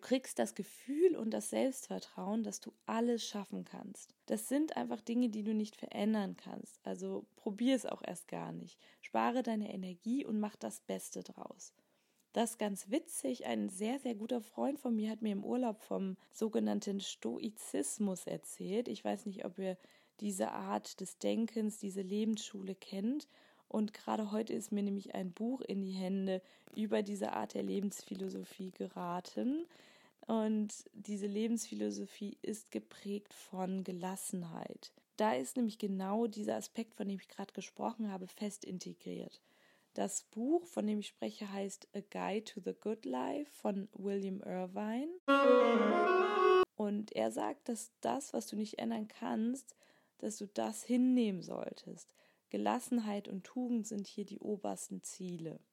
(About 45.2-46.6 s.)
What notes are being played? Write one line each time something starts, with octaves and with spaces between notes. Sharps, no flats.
C#4
B3
A#3
G#3
F4
F#4
G#4
F#4